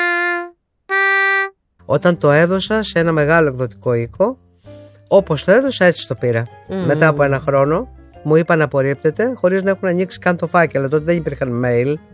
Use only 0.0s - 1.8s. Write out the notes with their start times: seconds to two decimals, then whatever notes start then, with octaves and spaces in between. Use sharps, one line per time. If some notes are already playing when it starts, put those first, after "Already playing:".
Already playing: F4
0.91 G4